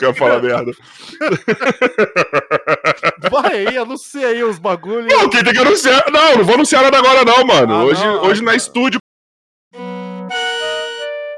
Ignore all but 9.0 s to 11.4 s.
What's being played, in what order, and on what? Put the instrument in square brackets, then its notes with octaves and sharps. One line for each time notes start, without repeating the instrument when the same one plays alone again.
[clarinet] F#3 [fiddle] B3
[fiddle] A#4 F#6 [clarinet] F#5
[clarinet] D#5
D5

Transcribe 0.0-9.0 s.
que eu ia falar merda. Vai aí, anuncia aí os bagulhos. Não, quem tem que anunciar. Não, não vou anunciar nada agora, não, mano. Ah, hoje não, hoje ah, na estúdio,